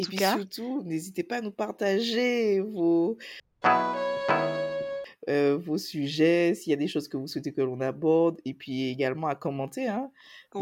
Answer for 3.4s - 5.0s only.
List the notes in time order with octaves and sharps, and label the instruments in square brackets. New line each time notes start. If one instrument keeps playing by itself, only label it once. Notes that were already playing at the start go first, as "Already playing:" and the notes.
[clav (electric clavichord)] B2 F#3 B3 E4 G#4 [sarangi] B4
[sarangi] C#5
[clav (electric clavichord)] D#3 G#3 B3 E4